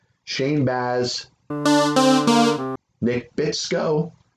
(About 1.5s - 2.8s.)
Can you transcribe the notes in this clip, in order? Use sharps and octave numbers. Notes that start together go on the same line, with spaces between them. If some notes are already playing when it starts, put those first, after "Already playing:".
Already playing: D3
D4
C4
A#3
C3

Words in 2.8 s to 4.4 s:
Nick Bitsko,